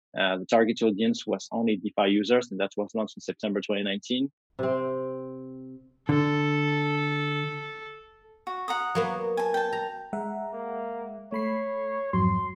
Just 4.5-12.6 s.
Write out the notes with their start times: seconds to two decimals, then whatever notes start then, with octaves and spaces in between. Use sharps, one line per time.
4.59 C3 C4
6.09 D3 A4
8.47 F#4
8.68 F#5 A#5 D#6
8.95 F#3 A#3 B3
9.37 G#5 A5
9.54 G5 A5
9.72 A#5
10.13 G#3 E5 F#5 A#5
10.53 A#3
11.32 A3 C#5 B5 C7
12.13 F2 G#2 F#3 C6